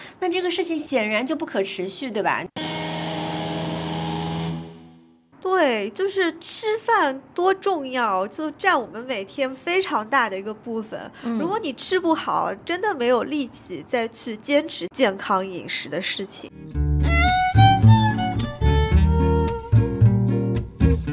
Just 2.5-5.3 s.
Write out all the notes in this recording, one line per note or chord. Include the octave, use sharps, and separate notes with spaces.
E2 D#4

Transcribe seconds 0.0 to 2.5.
那这个事情显然就不可持续，对吧？